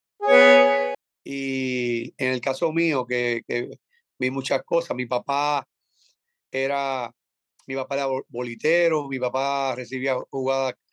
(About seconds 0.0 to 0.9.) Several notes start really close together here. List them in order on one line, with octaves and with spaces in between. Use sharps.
G#4 C#5 B3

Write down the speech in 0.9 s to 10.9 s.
y en el caso mío, que, que vi muchas cosas, mi papá era, mi papá era bol- bolitero, mi papá recibía jugadas